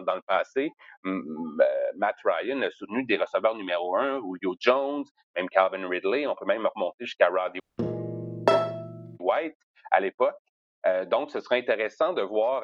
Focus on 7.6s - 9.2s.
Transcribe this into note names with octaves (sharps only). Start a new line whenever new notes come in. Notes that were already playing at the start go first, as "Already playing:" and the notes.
A#2 E3 G#3
E5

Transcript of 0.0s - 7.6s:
dans le passé, euh, Matt Ryan a soutenu des receveurs numéro un, Julio Jones, même Calvin Ridley. On peut même remonter jusqu'à Roddy